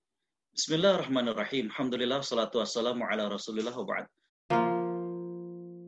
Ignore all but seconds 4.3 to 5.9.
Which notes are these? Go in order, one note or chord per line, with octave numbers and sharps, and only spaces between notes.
F3 A#3 F4